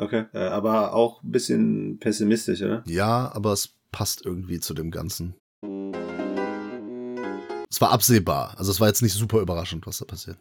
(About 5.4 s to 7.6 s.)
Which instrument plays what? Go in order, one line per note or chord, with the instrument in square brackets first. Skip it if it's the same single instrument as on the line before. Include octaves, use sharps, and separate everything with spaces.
[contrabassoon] G#2
G2
[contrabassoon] F2 [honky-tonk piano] G#3 C4
[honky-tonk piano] F4
[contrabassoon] G2 [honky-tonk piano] C4 D#4
[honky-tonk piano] G4 B4
[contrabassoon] G#2
B2
G#2
B2
[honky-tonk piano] B4
[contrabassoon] G2 [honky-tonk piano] F4 G#4
[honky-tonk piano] F4 G#4